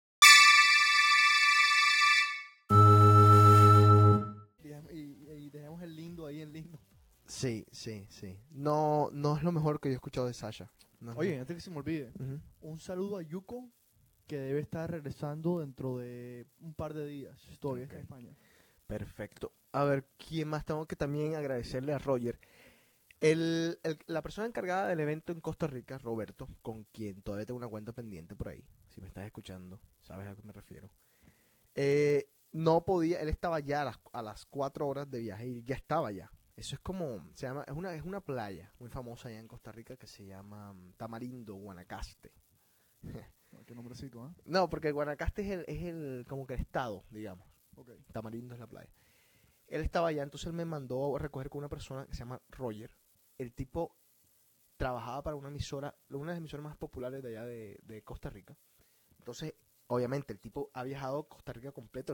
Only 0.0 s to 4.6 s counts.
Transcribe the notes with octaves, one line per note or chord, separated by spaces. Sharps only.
D6 A6 B6 C#7 D7 E7
G#2 E6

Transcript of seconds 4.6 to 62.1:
Y, y dejamos el lindo ahí en lindo. Sí, sí, sí. No, no es lo mejor que yo he escuchado de Sasha. No Oye, antes que se me olvide, un saludo a Yuko, que debe estar regresando dentro de un par de días. Todavía está en. España. Perfecto. A ver, ¿quién más? Tengo que también agradecerle a Roger. El, el- la persona encargada del evento en Costa Rica, Roberto, con quien todavía tengo una cuenta pendiente por ahí, si me estás escuchando, sabes a qué me refiero. Eh, no podía, él estaba ya a las, a las cuatro horas de viaje y ya estaba ya. Eso es como, se llama, es una, es una playa muy famosa allá en Costa Rica que se llama mm, Tamarindo, Guanacaste. Qué nombrecito, ¿ah? No, porque Guanacaste es el, es el, como que el estado, digamos. Ok. Tamarindo es la playa. Él estaba allá, entonces él me mandó a recoger con una persona que se llama Roger. El tipo trabajaba para una emisora, una de las emisoras más populares de allá de, de Costa Rica. Entonces, obviamente, el tipo ha viajado Costa Rica completo.